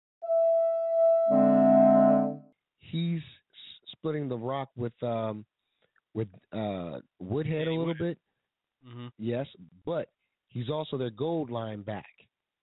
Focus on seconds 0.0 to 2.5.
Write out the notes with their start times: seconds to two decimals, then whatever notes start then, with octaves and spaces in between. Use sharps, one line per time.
0.25 E5
1.29 D3 G#3 C4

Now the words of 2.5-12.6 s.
he's splitting the rock with um with uh Woodhead a little bit. Mm-hmm. Yes, but he's also their goal line back,